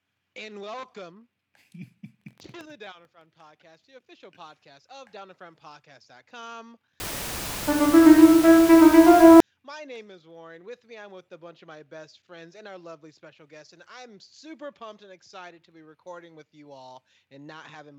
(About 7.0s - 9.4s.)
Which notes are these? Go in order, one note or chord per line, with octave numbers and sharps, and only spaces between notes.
D4
D4
E4
D#4
E4
E4
E4
D#4
E4
F4
E4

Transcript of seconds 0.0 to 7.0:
And welcome to the Down in Front podcast, the official podcast of downinfrontpodcast.com.